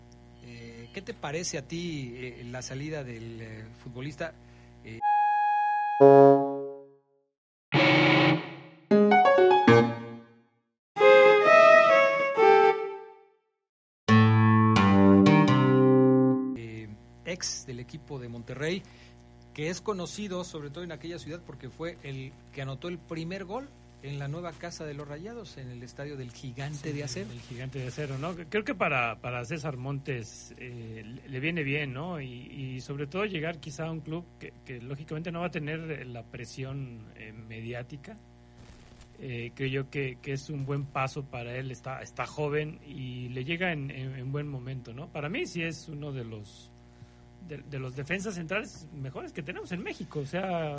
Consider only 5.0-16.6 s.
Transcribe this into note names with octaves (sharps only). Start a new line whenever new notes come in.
G#5
C#3
C#3 E3 D#4 F4 C#5
G#3
F#5
C#5
F#4
G#5
A#2
G#4 C5
D#5 E5
C#5
G4 A4
A2
G2
D#3
C3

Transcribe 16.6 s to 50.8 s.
ex del equipo de Monterrey, que es conocido sobre todo en aquella ciudad porque fue el que anotó el primer gol en la nueva casa de los Rayados, en el estadio del Gigante Sí, de Acero? El gigante de acero, ¿no? Creo que para, para César Montes eh, le viene bien, ¿no? Y, y sobre todo llegar quizá a un club que, que lógicamente no va a tener la presión eh, mediática. Eh, creo yo que, que es un buen paso para él, está, está joven y le llega en, en- en buen momento, ¿no? Para mí sí es uno de los de, de los defensas centrales mejores que tenemos en México, o sea...